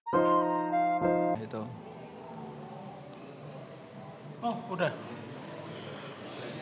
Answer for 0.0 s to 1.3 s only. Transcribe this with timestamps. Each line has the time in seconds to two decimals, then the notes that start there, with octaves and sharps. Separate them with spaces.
0.06 A#5
0.13 F3 D#4 C5 C6
0.42 A#5
0.71 F5
1.01 F3 D#4 C5 F5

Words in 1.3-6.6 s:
itu. Oh udah